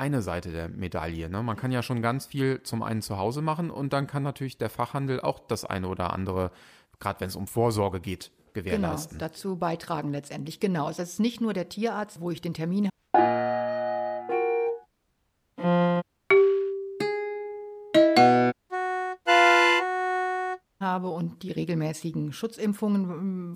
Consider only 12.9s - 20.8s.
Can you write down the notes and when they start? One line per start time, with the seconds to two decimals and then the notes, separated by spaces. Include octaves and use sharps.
13.14 A#2 F4 D#5 F#5 G#5
14.29 F4 F#4 A#4 G5
15.60 F3
16.30 G4
17.00 G#4
17.94 E4 D#5
18.17 B2 F#5
18.72 F#4
19.27 F4 B4 F5 A5 F#6
19.79 F#4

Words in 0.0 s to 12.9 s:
eine Seite der Medaille. Ne? Man kann ja schon ganz viel zum einen zu Hause machen und dann kann natürlich der Fachhandel auch das eine oder andere, gerade wenn es um Vorsorge geht, gewährleisten. Genau, dazu beitragen letztendlich. Genau. Es ist nicht nur der Tierarzt, wo ich den Termin